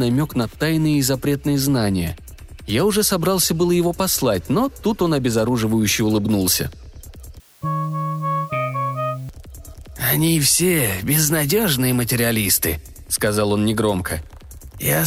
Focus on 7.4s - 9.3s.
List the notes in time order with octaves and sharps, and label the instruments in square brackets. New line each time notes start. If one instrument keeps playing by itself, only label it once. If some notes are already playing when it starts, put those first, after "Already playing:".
[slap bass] D#3 [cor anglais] C#5
[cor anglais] C#5
C#5
[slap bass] C3 [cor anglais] D#5
[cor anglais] C#5
D#5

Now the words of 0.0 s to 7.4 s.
намек на тайные и запретные знания. Я уже собрался было его послать, но тут он обезоруживающе улыбнулся.